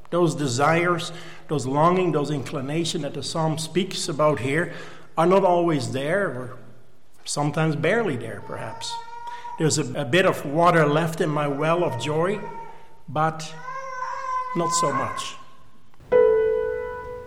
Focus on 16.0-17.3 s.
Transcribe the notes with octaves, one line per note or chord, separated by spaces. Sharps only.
A4 B4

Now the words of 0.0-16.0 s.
Those desires, those longing, those inclination that the psalm speaks about here are not always there, or sometimes barely there, perhaps. There's a, a bit of water left in my well of joy, but not so much.